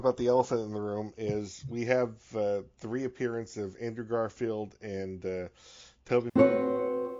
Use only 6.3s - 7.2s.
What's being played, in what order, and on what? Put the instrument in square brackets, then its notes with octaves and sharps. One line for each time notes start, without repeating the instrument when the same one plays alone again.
[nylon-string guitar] C4 F#4 B4 C#5